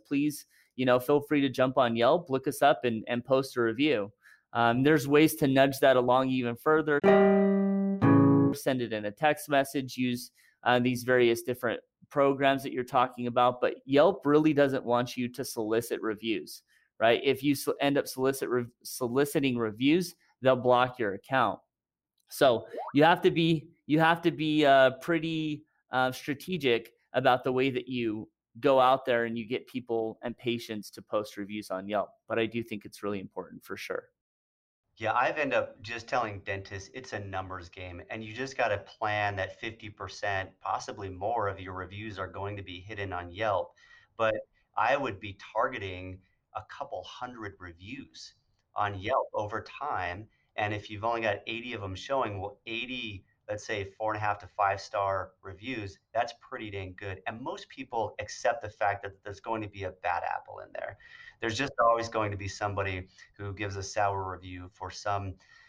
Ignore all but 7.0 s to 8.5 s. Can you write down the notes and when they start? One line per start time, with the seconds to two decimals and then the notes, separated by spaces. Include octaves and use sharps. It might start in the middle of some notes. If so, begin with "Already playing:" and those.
7.04 G3 G4 D#5
8.02 A2 C#3 E3